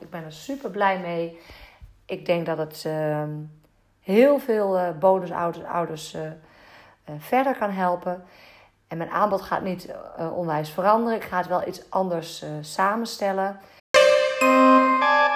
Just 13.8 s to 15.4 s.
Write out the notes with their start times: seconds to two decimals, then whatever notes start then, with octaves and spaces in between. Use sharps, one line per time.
13.94 C5 D5
14.41 C4 C5 D#5 D#7
15.01 D5 G#5 A5